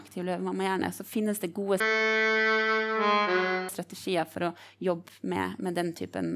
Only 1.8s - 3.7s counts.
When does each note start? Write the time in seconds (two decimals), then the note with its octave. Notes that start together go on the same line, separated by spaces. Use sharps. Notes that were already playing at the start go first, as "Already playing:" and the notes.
Already playing: A3
2.98 G#3
3.27 F#3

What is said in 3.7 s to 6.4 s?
strategier for å jobbe med, med den typen